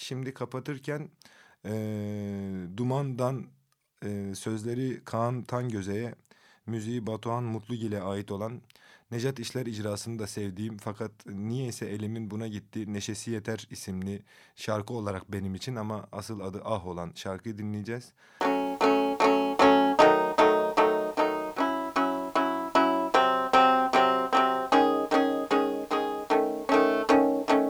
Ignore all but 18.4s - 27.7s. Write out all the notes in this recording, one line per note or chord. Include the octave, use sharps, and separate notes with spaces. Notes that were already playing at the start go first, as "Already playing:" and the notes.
F#3 A3 C#4
F#3 A3 C#4
F#3 A3 C#4
F#3 A3 C#4
D#3 F#3 A3 D#4
D#3 F#3 A3 D#4
D#3 F#3 A3 D#4
D#3 F#3 A3 D#4
F#3 C#4 E4
F#3 C#4 E4
F#3 C#4 E4
F#3 C#4 E4
C3 F#3 C4
C3 F#3 C4
C3 F#3 C4
C3 F#3 C4
D#3 G#3 C#4 G#4
D#3 G#3 C#4 G#4
D#3 G#3 C#4 G#4
D#3 G#3 C#4 G#4
D#3 A3 C#4
D#3 A3 C#4
D#3 A3 C#4
D#3 A3 C#4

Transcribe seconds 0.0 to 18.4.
Şimdi kapatırken Duman'dan sözleri Kaan Tangöze'ye, müziği Batuhan Mutlugil'e ait olan Necat İşler icrasını da sevdiğim fakat niyeyse elimin buna gitti Neşesi Yeter isimli şarkı olarak benim için ama asıl adı Ah olan şarkıyı dinleyeceğiz.